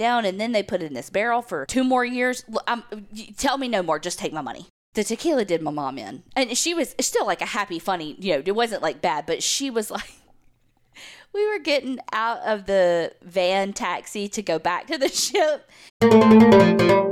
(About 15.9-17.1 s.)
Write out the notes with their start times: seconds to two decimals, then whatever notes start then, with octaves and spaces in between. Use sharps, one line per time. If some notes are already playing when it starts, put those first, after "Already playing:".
16.02 A#3
16.11 A3
16.21 C4
16.31 A3
16.40 A#3
16.52 G3
16.60 F3
16.79 F3
16.89 G3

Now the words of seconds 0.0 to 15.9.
down. And then they put it in this barrel for two more years. L- Um, tell me no more. Just take my money. The tequila did my mom in. And she was still like a happy, funny, you know, it wasn't like bad, but she was like, we were getting out of the van taxi to go back to the ship.